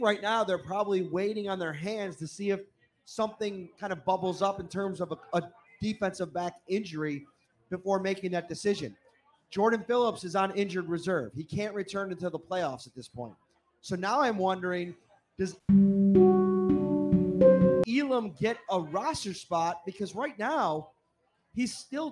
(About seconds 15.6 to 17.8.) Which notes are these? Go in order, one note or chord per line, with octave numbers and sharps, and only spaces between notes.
G3
F#4
D4
F#3
C5
F#3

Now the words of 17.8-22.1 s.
Elam get a roster spot? Because right now, he's still